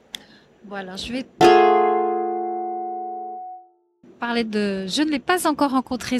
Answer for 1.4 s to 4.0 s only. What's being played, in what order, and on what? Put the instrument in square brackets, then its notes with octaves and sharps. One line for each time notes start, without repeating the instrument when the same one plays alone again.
[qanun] A3 F4 G#4 [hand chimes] F#5